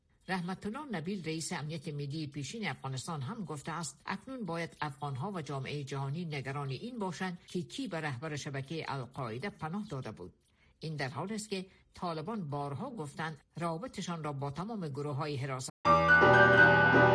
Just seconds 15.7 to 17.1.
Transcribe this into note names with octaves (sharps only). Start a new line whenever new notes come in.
E2 D6
F#6
B2 G3
G6
G6
E2 F#6
B2 G3